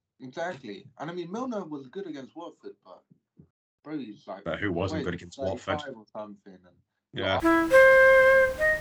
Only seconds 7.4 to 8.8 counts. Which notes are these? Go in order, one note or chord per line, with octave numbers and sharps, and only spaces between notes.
E4
C5
D#5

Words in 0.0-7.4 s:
Exactly. And I mean, Milner was good against Watford, but bro, he's like. But who wasn't wait, good against Watford? 35 Or something, and you're Yeah.